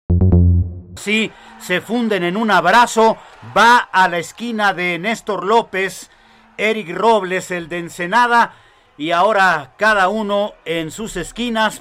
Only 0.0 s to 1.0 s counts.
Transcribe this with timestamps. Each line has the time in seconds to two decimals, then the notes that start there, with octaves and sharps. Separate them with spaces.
0.10 F2
0.21 F#2
0.32 F2